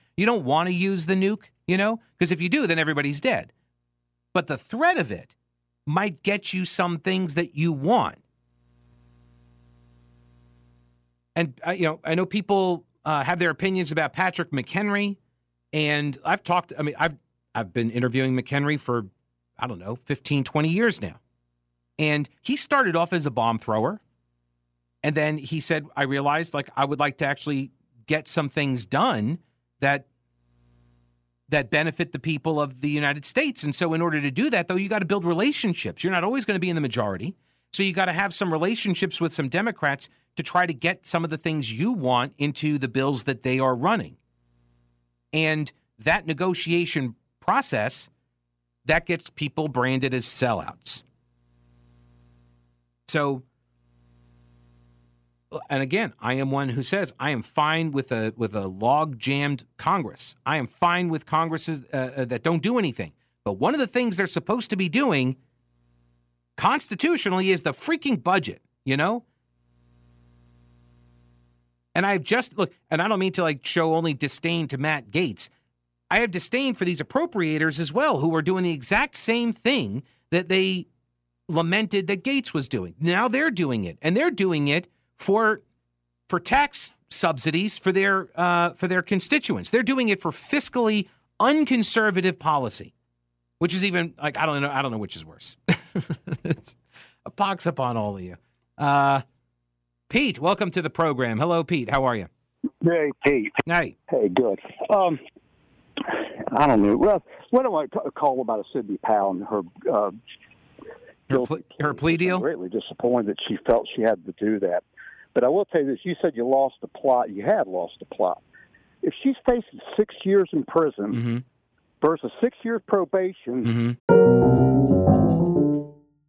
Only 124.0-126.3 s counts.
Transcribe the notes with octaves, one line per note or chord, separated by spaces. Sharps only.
F#3 A#4
B2
C2
C2
C#3
F#2
G#1
E3
F3
D3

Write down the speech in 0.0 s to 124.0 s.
You don't want to use the nuke, you know, because if you do, then everybody's dead. But the threat of it might get you some things that you want. And uh, you know, I know people uh, have their opinions about Patrick McHenry, and I've talked. I mean, I've I've been interviewing McHenry for I don't know 15, 20 years now, and he started off as a bomb thrower, and then he said, "I realized like I would like to actually get some things done that." That benefit the people of the United States. And so, in order to do that, though, you got to build relationships. You're not always going to be in the majority. So, you got to have some relationships with some Democrats to try to get some of the things you want into the bills that they are running. And that negotiation process that gets people branded as sellouts. So and again, I am one who says I am fine with a with a log jammed Congress. I am fine with Congresses uh, uh, that don't do anything. But one of the things they're supposed to be doing constitutionally is the freaking budget, you know? And I've just look, and I don't mean to like show only disdain to Matt Gaetz. I have disdain for these appropriators as well, who are doing the exact same thing that they lamented that Gaetz was doing. Now they're doing it, and they're doing it for for tax subsidies for their uh, for their constituents. They're doing it for fiscally unconservative policy, which is even like I don't know. I don't know which is worse. it's a pox upon all of you. Uh, Pete, welcome to the program. Hello, Pete. How are you? Hey, Pete. Hey. Hey, good. Um, I don't know. Well, what do I call about a Sidney Powell and her uh, her, her plea deal? I'm greatly disappointed that she felt she had to do that. But I will tell you this: you said you lost the plot. You had lost the plot. If she's facing six years in prison mm-hmm. versus six years probation Mhm.